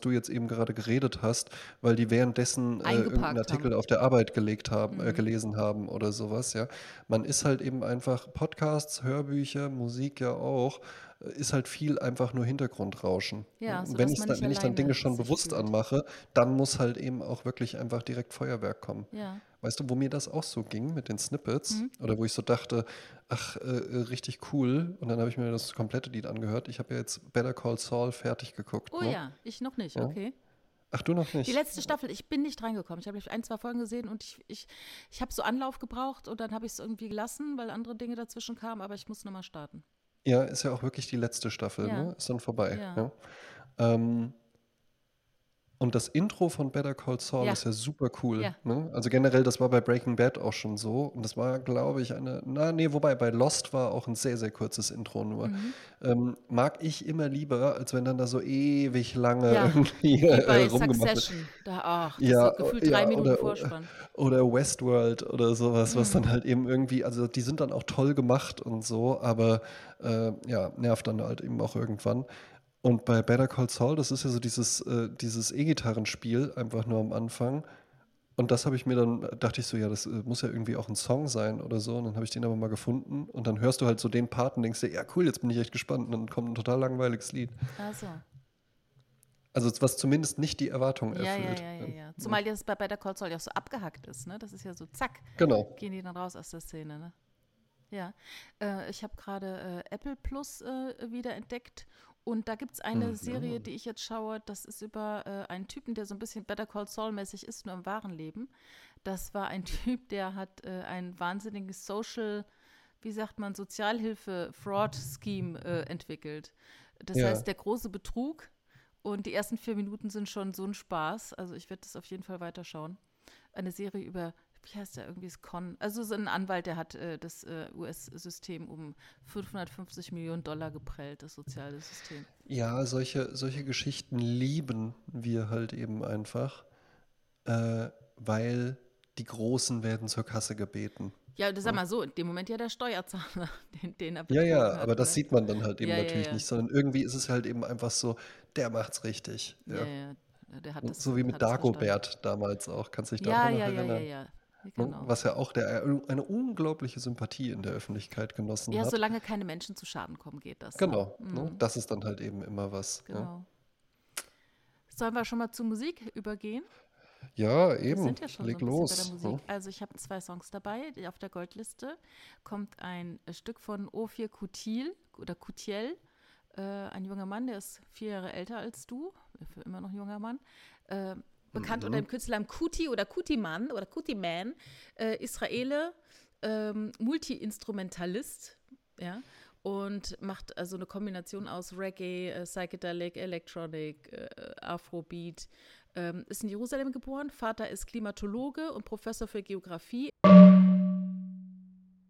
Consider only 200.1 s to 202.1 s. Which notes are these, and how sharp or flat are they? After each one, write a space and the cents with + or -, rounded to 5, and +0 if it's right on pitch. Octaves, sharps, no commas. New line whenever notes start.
F#3 +5